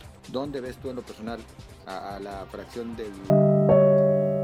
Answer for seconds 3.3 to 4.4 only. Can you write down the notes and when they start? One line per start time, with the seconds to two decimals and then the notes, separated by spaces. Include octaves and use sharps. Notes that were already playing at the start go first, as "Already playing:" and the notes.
Already playing: D3 G3 D#5 E5
3.69 C#5